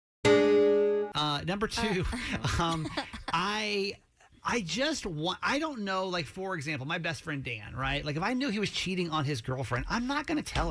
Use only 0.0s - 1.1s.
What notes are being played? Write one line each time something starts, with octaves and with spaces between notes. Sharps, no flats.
G#3 D4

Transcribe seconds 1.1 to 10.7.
Uh, number two, um, I. I just want, I don't know, like, for example, my best friend Dan, right? Like, if I knew he was cheating on his girlfriend, I'm not going to tell